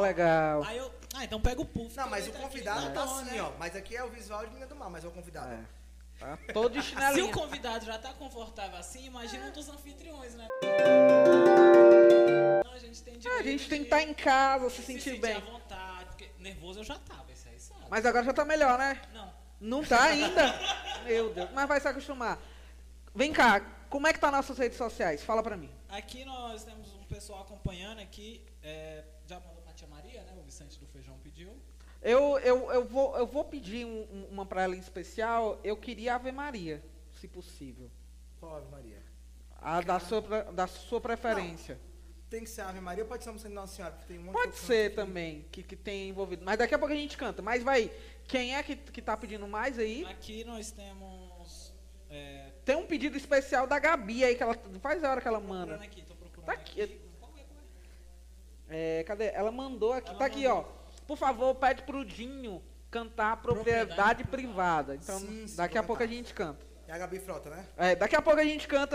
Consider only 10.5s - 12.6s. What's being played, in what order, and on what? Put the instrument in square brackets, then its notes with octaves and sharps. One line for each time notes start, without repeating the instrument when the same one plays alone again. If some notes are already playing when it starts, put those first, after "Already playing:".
Already playing: [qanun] C5
G3 D5
C5
C3 D5
A#3 C5
F4
A#3 D4
G4
G3 F4
A#4
A#3
G4
A#3
F5
D3 G5